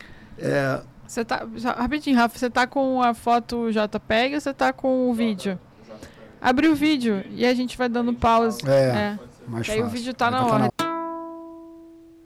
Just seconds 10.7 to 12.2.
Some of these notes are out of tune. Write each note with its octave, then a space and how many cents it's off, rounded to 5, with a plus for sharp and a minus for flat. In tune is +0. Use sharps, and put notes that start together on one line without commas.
E4 +5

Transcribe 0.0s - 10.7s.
É... Você tá. Rapidinho, Rafa, você tá com a foto JPEG ou você tá com o vídeo? Abre o vídeo e a gente vai dando pausa. É. é. Mais aí fácil. o vídeo está na, tá ordem.